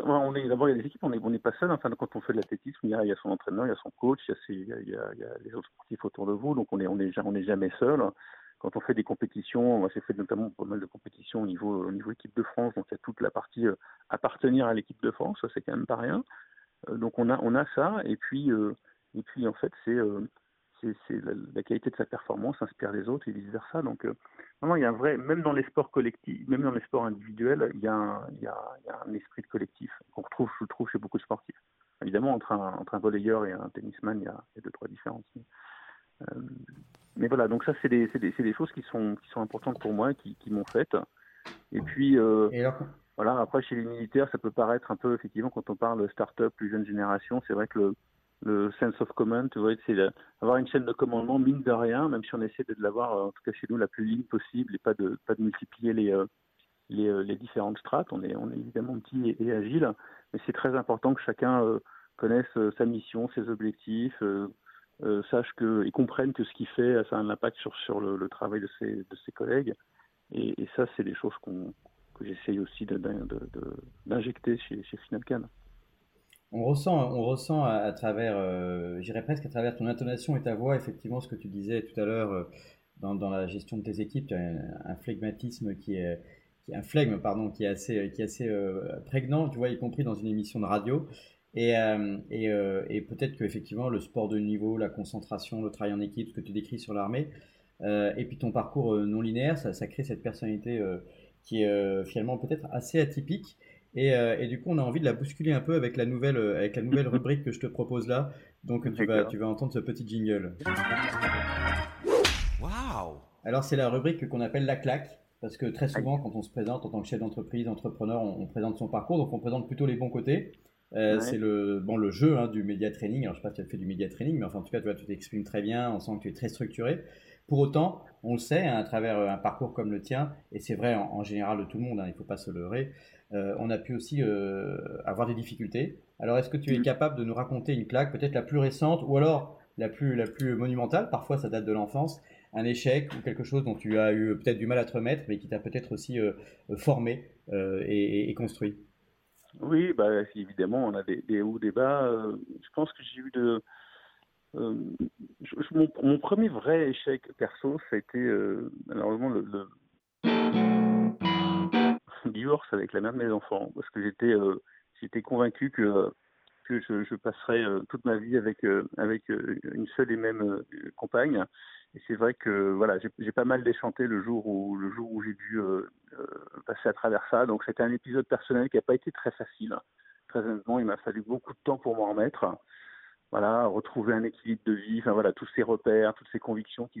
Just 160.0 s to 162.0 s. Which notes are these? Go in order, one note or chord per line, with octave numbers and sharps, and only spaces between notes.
A#3 D#4 G4 A4
B1 A3 F#4
F#2 E3 B5
A#3 D#4 G4 B4 F#5